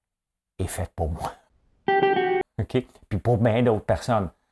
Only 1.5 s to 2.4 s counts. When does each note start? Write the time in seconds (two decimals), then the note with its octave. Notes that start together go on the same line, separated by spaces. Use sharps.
1.88 G4
2.03 G4
2.16 F#4